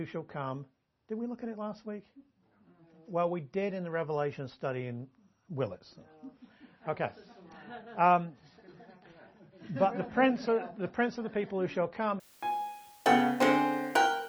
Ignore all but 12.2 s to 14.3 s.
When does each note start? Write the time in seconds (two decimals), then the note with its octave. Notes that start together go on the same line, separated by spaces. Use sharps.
12.42 G#5
13.06 C#3 B3 A4 F#5 G5
13.40 D3 G#3 C4 C#4 C5
13.95 A#4 G5 F#6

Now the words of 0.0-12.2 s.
who shall come. Did we look at it last week? Well, we did in the Revelation study in Willits. Okay. Um, but the prince, of, the prince of the people who shall come,